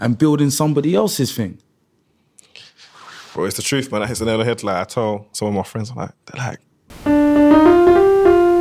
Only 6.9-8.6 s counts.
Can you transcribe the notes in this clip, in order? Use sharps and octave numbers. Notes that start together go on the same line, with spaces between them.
D4
D4
D#4
F4
F4
G4
F4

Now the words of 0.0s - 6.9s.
and building somebody else's thing. bro, it's the truth, man. That hits the nail on the head. Like I tell some of my friends, I'm like, they're like,